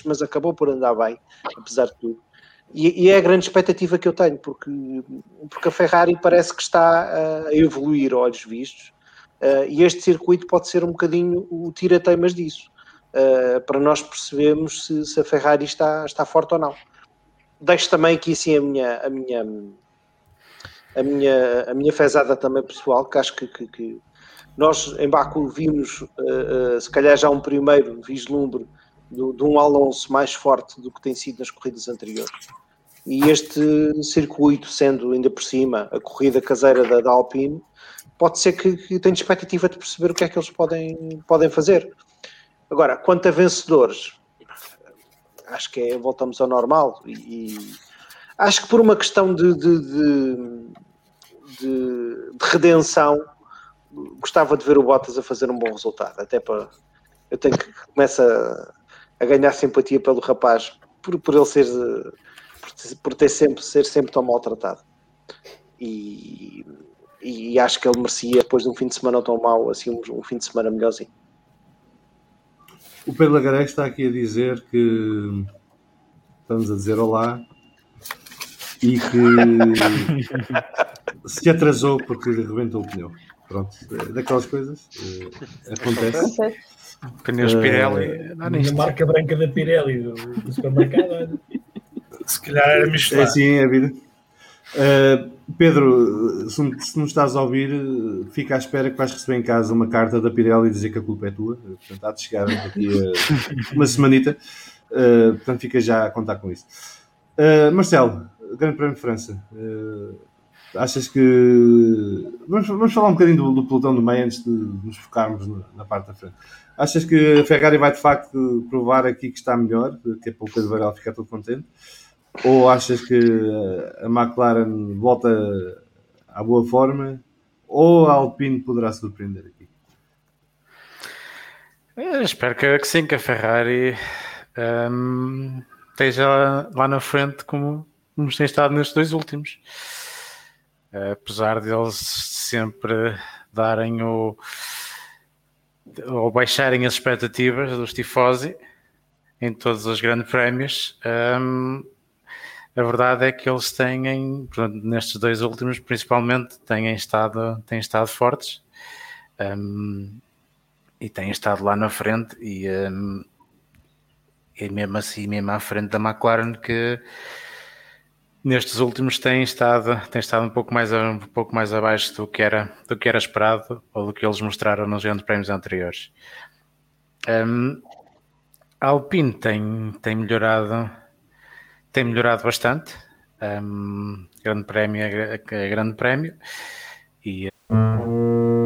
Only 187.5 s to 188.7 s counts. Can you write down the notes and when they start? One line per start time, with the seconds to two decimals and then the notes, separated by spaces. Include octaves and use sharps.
187.71 A2
188.03 A#2